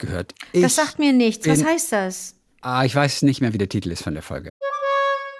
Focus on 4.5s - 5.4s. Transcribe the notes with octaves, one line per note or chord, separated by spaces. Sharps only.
C#5
D6
C#5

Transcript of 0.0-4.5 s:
gehört. Ich Das sagt mir nichts. Was heißt das? Ah, ich weiß nicht mehr, wie der Titel ist von der Folge.